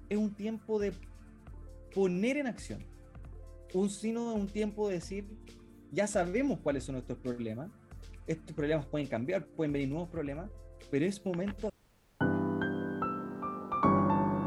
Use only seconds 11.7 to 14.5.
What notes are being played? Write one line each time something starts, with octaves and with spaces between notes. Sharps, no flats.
G2 E3 B3 D4 F#6
G6
E6
D6
D6
G1 G2 E3 G3 C#4 C#6
A5